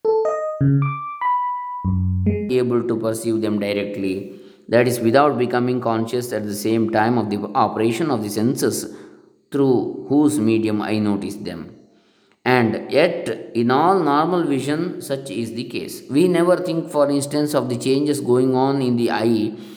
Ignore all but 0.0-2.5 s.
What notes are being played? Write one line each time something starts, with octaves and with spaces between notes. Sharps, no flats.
A4
D#5
C#3
D6
B5
F#2
G#3